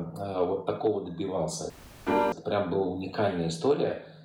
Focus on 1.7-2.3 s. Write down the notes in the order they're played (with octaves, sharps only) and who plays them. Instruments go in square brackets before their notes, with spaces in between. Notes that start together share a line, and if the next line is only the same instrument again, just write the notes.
[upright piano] G3 A#3 D4